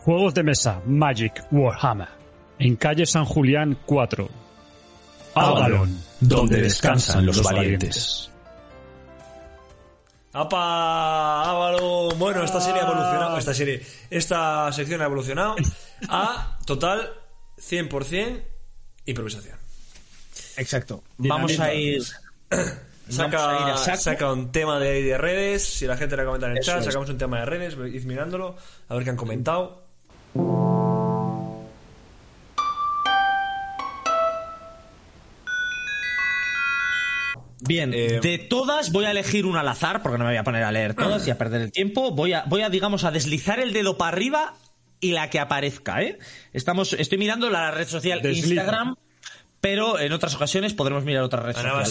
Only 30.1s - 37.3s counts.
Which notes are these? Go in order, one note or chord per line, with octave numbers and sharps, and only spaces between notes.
A2 C3 F3
D6
G5
C#6
E5
F#6
D#7
G#6
B6
C#6
G#6
D#7
F6
F#6
G7
B6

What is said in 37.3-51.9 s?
Bien, Eh, de todas voy a elegir una al azar porque no me voy a poner a leer todas y a perder el tiempo. Voy a, voy a digamos, a deslizar el dedo para arriba y la que aparezca, ¿eh? Estamos, estoy mirando la red social Desliza. Instagram, pero en otras ocasiones podremos mirar otra red más